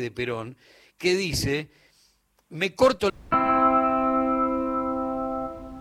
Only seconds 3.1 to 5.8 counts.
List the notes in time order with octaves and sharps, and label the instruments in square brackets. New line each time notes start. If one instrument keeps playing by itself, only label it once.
[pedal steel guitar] C4 E4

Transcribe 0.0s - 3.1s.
de Perón que dice, me corto